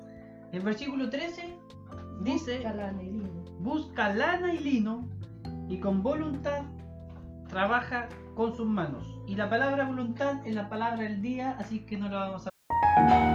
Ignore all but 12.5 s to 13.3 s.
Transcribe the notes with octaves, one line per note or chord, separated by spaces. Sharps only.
A#5
G#5
D#2 D#3 F#5
F#5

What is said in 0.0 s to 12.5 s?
El versículo 13 dice, Búscala, Nelino. busca lana y lino y con voluntad trabaja con sus manos. Y la palabra voluntad es la palabra del día, así que no lo vamos a